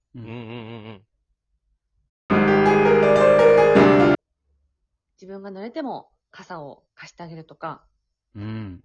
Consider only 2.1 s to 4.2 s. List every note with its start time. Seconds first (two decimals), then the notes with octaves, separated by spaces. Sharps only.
2.30 G#1 G#2 G3
2.48 G4
2.66 G#4
2.85 A#4
3.03 D5
3.16 D5
3.21 C5
3.39 A#4
3.57 G#4
3.75 D2 C3 G3 D4
4.00 F4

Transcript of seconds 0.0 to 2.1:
うん。うんうんうんうん